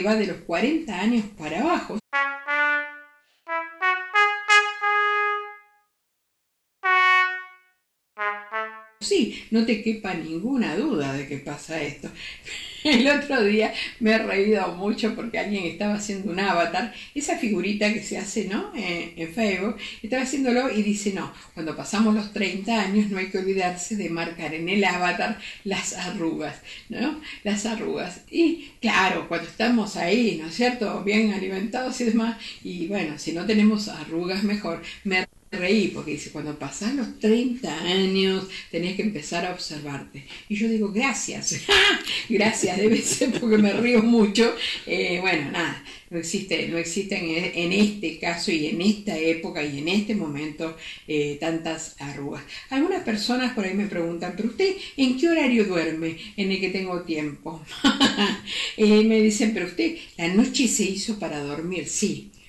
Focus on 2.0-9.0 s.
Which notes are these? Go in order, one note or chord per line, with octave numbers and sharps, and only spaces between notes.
C#4
D4
E4
F#4
G#4
G#4
G#4
F#4
G#3
A3